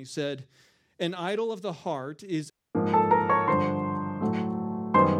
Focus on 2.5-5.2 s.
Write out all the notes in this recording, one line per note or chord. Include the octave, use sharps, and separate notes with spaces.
G#2 F3 A#3
A4 A5
A#4 A#5
C#5 C#6
G2 D3 F3 C5 C6
A2 F#3 A3
F#2 D#3 G3 B3 C5 C6